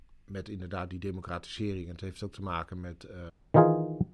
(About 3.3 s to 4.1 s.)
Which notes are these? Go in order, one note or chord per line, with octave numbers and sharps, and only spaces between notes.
D#3 E3 D#4 F4 G#4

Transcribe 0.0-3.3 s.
met inderdaad die democratisering. En het heeft ook te maken met